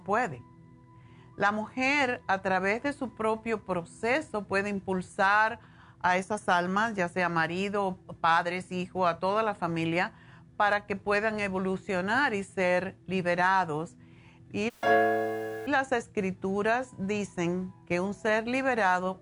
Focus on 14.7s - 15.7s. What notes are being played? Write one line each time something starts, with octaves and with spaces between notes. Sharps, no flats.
A2 A3 C#5 F5